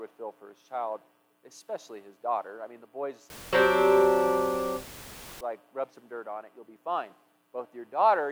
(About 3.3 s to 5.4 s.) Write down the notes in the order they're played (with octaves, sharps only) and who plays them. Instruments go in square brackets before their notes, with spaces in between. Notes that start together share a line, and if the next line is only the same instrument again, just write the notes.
[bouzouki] F#3 C4 D4 G4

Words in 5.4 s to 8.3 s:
like, rub some dirt on it, you'll be fine. But with your daughter,